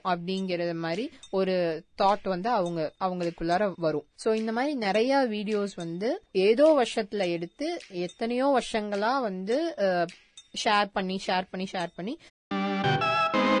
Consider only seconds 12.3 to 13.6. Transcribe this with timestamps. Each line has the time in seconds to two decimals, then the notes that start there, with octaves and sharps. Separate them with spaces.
12.51 G3 D4
12.84 B2 D3 F#4 G4 G5
13.01 E5 G#5 E6
13.34 G#3 B3 C4 D#4 C5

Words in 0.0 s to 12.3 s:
அப்படிங்கறது மாதிரி ஒரு தாட் வந்து அவங்க அவங்களுக்குள்ளார வரும். சோ இந்த மாதிரி நிறைய வீடியோஸ் வந்து ஏதோ வருஷத்துல எடுத்து எத்தனையோ வருஷங்களா வந்து ஷேர் பண்ணி ஷேர் பண்ணி ஷேர் பண்ணி